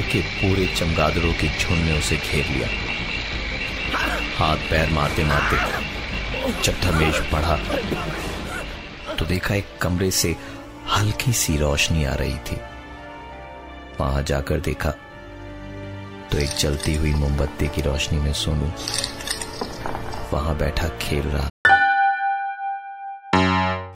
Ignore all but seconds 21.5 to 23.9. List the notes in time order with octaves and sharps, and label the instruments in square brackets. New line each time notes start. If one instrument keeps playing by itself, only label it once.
[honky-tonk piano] G5 F#6 [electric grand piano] A6
[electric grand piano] F#2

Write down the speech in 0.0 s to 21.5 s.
के पूरे चमगादड़ों के झुंड ने उसे घेर लिया। हाथ पैर मारते मारते जब धर्मेश बढ़ा तो देखा एक कमरे से हल्की सी रोशनी आ रही थी। वहाँ जाकर देखा तो एक चलती हुई मोमबत्ती की रोशनी में सोनू वहाँ बैठा खेल रहा